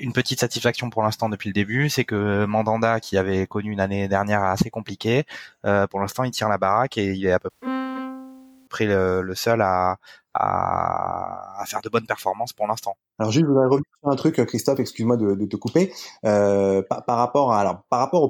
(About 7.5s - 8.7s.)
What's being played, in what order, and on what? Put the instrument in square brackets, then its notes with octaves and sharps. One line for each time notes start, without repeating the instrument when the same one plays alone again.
[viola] C4